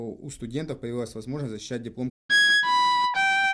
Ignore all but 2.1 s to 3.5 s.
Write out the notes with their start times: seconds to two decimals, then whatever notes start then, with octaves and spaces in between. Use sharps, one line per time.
2.31 G#6
2.66 B5
3.16 G5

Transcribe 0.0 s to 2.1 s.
у студентов появилась возможность защищать диплом